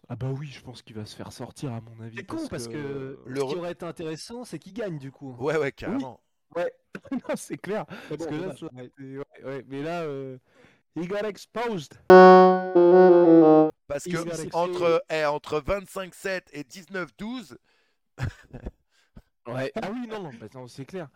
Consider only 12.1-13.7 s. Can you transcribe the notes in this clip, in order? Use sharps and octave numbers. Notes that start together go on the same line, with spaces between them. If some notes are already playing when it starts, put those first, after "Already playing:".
Already playing: F#3
F3
F#3
F3
E3
D#3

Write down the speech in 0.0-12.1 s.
Ah bah oui, je pense qu'il va se faire sortir à mon avis. C'est con parce que Le ce qui aurait été intéressant, c'est qu'il gagne du coup. Ouais, ouais, carrément. Ouais. non, c'est clair. Mais Parce que là, ça- ouais. ouais, mais là, euh, he got exposed.